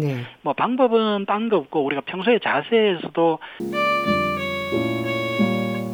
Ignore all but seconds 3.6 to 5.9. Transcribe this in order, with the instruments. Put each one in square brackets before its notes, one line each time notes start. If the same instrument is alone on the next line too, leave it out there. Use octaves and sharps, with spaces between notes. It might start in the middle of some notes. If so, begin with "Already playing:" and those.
Already playing: [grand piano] C#2 C#3 F3 A#3
[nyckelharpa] D5
[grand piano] F2 D3 G3 [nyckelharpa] D5
[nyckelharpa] C#5
[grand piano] A#2 A3 C#4 E4 A4
[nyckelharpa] C#5
[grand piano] A#2 G3 A#3